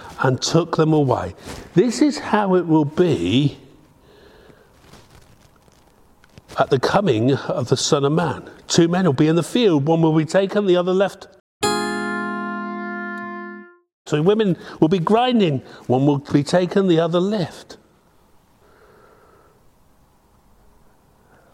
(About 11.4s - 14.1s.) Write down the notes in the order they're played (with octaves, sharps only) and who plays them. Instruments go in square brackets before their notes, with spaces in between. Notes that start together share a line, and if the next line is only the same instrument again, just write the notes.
[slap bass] G#3 B3 D4 [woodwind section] F4 [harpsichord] G#4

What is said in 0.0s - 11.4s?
and took them away. This is how it will be at the coming of the Son of Man. Two men will be in the field, one will be taken, the other left.